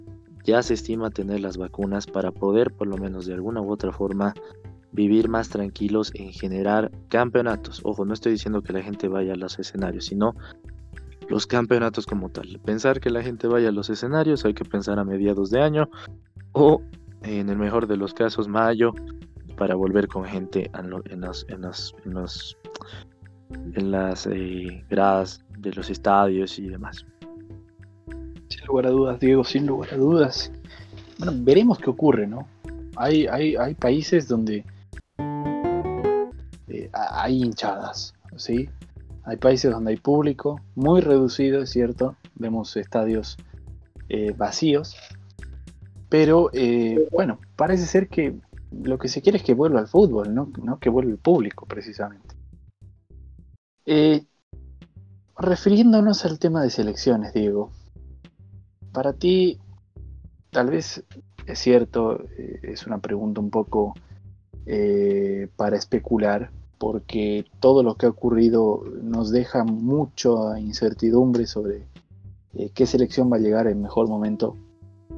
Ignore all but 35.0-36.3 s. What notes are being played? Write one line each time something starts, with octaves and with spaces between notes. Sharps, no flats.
D3 D4
B3 D4
F4
D#2
F#4
B3
G#4